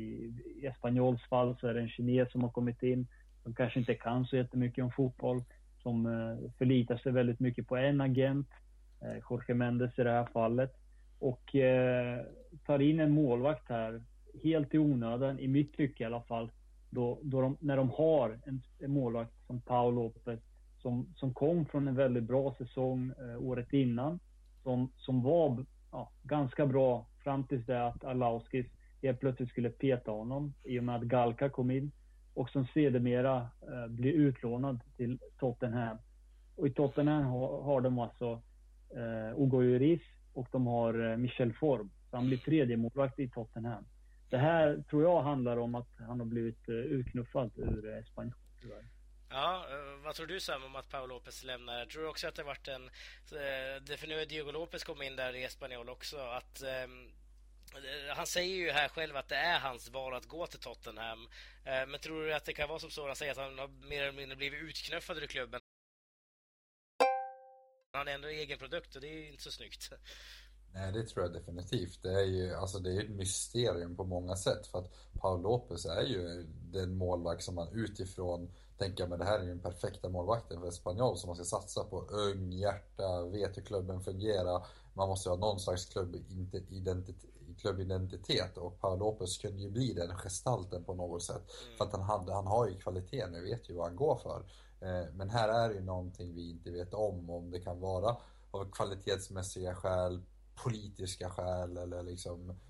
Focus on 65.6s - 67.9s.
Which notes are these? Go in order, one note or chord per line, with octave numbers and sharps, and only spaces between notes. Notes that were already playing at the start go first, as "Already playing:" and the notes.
C5 G5